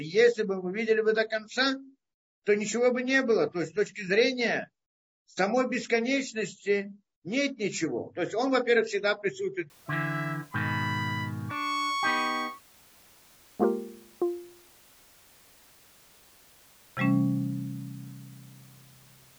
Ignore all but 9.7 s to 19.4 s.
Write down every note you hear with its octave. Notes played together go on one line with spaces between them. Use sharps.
D3 E3 E5
G#2 B2 D#3 B5
D4 C#6
B3 D#4 G4
G#3 A#3 F4 G4 A#4
F4
C3 E3 G3 A3 C#4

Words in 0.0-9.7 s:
если бы мы видели бы до конца, то ничего бы не было. То есть с точки зрения самой бесконечности нет ничего. То есть он, во-первых, всегда присутствует